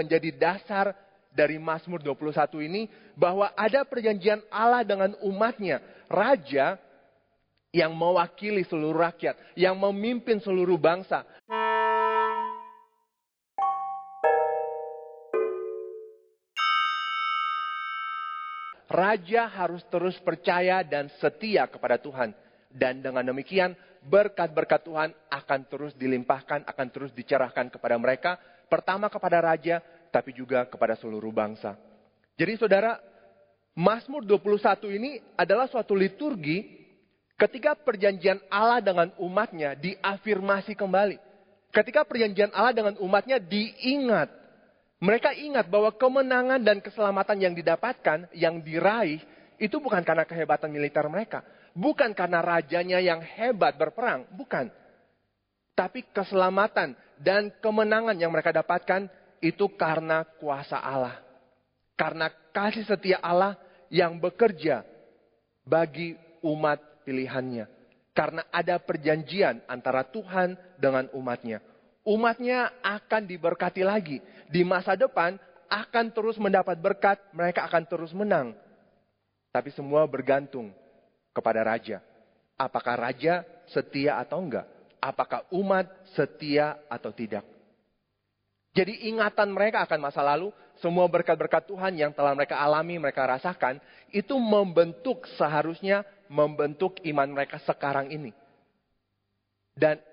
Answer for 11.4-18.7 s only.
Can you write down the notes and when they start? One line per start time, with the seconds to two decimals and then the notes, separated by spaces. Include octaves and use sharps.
11.50 A3 A#5 B5
13.58 G5 C#6
14.24 A#4 B4 D5 D#5 G5 A#5
15.33 F#4 A4 C#5
16.57 D#6 E6 G6 C#7 F7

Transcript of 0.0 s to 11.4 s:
menjadi dasar dari Mazmur 21 ini. Bahwa ada perjanjian Allah dengan umatnya. Raja yang mewakili seluruh rakyat. Yang memimpin seluruh bangsa.